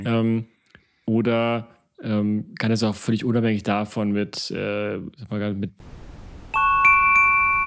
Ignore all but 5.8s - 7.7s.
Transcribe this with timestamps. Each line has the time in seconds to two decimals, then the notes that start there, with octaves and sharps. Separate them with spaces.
6.54 A5 C#6 F#6 E7
6.85 D7
7.16 D7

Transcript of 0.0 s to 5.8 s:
Ähm, oder ähm, kann es auch völlig unabhängig davon mit, äh, mit,